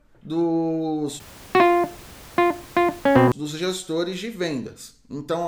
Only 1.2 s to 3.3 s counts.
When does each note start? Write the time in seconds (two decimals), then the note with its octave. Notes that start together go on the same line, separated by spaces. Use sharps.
1.55 F#4
1.60 F4
2.38 F4
2.77 F4
3.05 C#4
3.15 B2 C4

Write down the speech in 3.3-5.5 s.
dos gestores de vendas. Então,